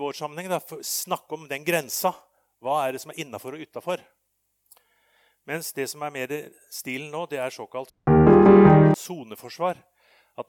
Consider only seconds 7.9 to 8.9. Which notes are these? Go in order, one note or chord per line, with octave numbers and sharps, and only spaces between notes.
D#2 G4 A#4
G3 F4 G#4
G3 F4 G#4
D#3 D#4 G4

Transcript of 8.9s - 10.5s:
soneforsvar. At